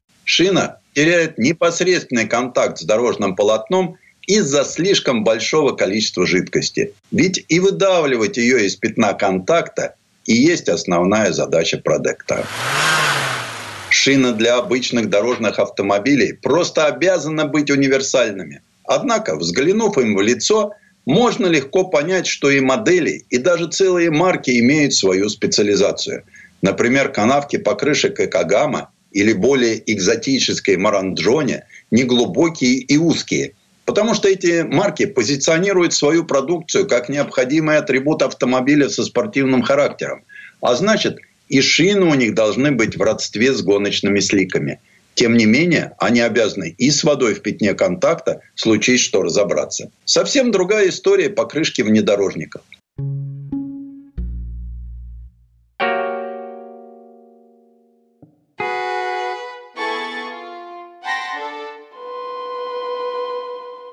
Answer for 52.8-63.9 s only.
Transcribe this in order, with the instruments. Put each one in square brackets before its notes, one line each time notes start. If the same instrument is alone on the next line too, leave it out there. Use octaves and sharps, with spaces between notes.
[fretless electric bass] C#3
C#4
A#1
[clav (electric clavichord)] A#3 F#4 G4 C#5 F#5 G5
[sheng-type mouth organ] F#4 [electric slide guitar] G#4 [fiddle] B4
[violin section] B3 E4 G#4 A4 C#6 A6
F4
F#5 G5 A5 B5 C6 A#6
D4 A4
[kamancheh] B4 C6